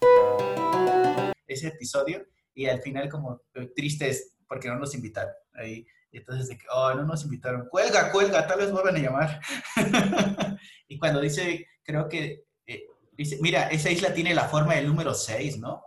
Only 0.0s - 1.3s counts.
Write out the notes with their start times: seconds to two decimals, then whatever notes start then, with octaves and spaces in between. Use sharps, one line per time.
0.02 B4
0.16 G#2
0.39 G3
0.57 E4
0.73 F#3
0.87 F#4
1.04 D4
1.17 G3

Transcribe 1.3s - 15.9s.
ese episodio y al final como tristes porque no nos invitaron. Ahí y entonces de que, oh, no nos invitaron, cuelga, cuelga, tal vez vuelvan a llamar. y cuando dice, creo que, eh, dice, mira, esa isla tiene la forma del número 6, ¿no?